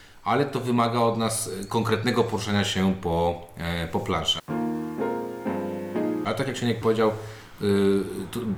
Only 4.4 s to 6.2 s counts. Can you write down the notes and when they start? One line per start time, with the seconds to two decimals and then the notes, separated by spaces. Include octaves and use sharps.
4.48 D#2 D#3 A#3 F4
4.97 A#2 G#3 C4 F4 A#4
5.45 G2 F3 G#3 C4
5.95 A#2 F3 G#3 D#4 G#4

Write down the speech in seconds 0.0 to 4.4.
ale to wymaga od nas e, konkretnego poruszania się po, e, po planszy.